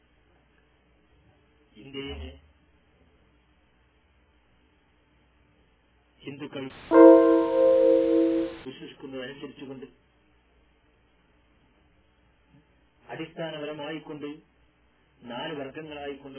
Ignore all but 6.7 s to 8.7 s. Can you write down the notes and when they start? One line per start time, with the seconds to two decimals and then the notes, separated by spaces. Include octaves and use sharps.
6.91 E4 A#4 C5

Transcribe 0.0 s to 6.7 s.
ഇന്ത്യയിലെ ഹിന്ദുക്കൾ